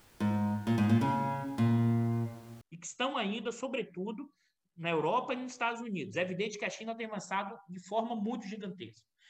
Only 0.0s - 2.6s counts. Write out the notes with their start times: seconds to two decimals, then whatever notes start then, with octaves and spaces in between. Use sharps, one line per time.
0.20 G#2
0.67 A#2
0.78 G#2
0.89 A#2
1.01 C#3
1.58 A#2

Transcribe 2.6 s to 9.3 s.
E que estão ainda, sobretudo, na Europa e nos Estados Unidos. É evidente que a China tem avançado de forma muito gigantesca.